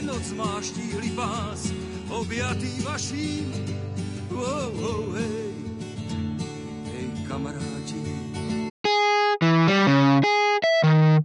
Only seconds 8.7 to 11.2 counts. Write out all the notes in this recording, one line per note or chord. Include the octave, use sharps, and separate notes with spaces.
G#4
E3
G3
C#3
G#4
E5
D#3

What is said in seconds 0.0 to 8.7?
noc máštíhli pás, objatý vaším. Oh, oh, hej, hej, kamaráti,